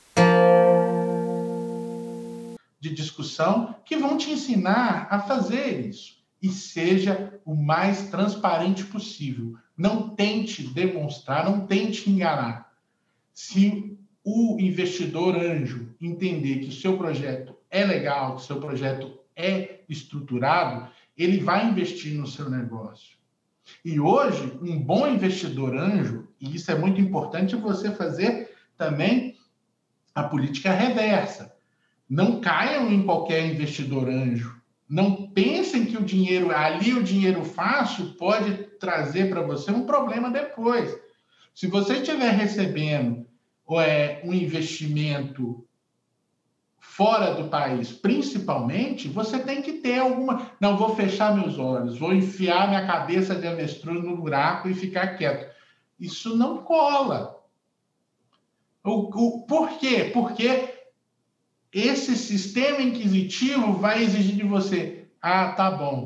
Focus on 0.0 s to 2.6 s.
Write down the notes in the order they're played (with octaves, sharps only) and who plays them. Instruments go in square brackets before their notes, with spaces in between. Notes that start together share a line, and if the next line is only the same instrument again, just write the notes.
[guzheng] F3 A#3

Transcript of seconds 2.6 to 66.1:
de discussão, que vão te ensinar a fazer isso. E seja o mais transparente possível. Não tente demonstrar, não tente enganar. Se o investidor anjo entender que o seu projeto é legal, que o seu projeto é estruturado, ele vai investir no seu negócio. E hoje, um bom investidor anjo, e isso é muito importante você fazer também a política reversa. Não caiam em qualquer investidor anjo. Não pensem que o dinheiro, ali o dinheiro fácil, pode trazer para você um problema depois. Se você estiver recebendo é, um investimento fora do país, principalmente, você tem que ter alguma. Não, vou fechar meus olhos, vou enfiar minha cabeça de avestruz no buraco e ficar quieto. Isso não cola. O, o, por quê? Porque esse sistema inquisitivo vai exigir de você. Ah, tá bom.